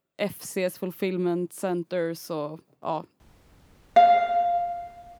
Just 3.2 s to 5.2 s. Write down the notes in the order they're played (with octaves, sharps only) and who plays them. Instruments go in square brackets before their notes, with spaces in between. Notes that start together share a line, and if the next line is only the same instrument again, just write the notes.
[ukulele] F5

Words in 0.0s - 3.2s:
FCs fulfillment centers och ja,